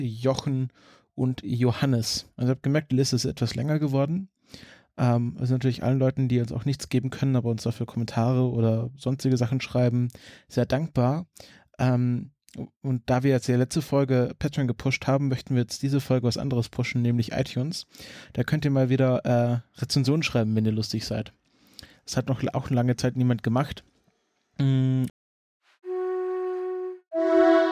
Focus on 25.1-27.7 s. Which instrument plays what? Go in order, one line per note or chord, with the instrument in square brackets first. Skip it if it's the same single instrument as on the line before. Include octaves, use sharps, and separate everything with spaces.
[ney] F#4
[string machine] E4 F#4 [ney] E5